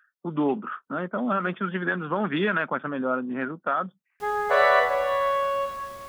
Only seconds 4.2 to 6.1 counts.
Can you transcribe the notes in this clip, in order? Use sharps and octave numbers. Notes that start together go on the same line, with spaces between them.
G#4
B4 C#5 D5 E5 F#5 B5
C#5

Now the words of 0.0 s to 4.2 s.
o dobro. Né? Então, realmente, os dividendos vão vir né, com essa melhora de resultados